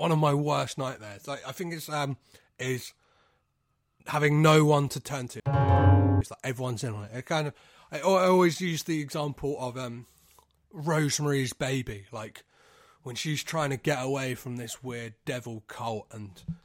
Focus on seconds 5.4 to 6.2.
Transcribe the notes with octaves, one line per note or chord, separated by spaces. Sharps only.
C#3
F#2
C#3
F2
G2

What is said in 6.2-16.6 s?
It's like everyone's in on it. It kind of. I, I always use the example of um Rosemary's Baby, like when she's trying to get away from this weird devil cult and